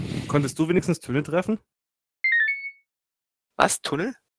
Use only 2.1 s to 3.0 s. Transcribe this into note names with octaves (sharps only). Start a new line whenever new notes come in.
C7
A#6
A6
C#7